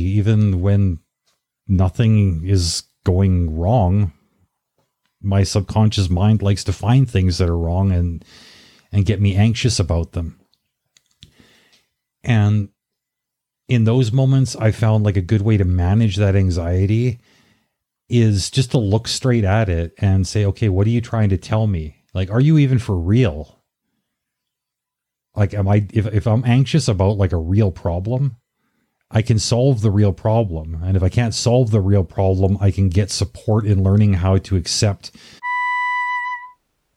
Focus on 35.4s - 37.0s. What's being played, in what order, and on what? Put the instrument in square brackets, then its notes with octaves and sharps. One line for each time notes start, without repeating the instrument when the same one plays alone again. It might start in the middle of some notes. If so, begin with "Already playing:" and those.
[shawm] B5